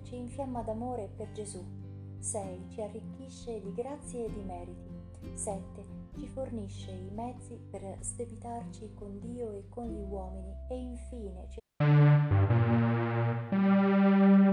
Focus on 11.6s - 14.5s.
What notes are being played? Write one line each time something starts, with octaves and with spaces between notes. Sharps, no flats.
D3
G2
A#2
G3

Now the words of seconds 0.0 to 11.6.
Ci infiamma d'amore per Gesù. 6. Ci arricchisce di grazie e di meriti. 7. Ci fornisce i mezzi per stepitarci con Dio e con gli uomini e infine ci